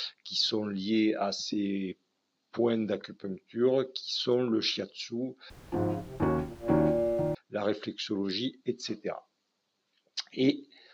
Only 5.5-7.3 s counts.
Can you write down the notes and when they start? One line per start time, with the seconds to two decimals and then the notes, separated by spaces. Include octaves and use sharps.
5.72 G#1 G#2 C#3 F3
5.88 C#3
6.04 C3
6.20 D#2 C3 D#3 A#3 C#4 F#4
6.32 C3
6.44 A#2
6.57 A#2
6.68 D#2 D#3 A#3 C#4 F#4
7.19 D#3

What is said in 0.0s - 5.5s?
qui sont liées à ces points d'acupuncture qui sont le shiatsu,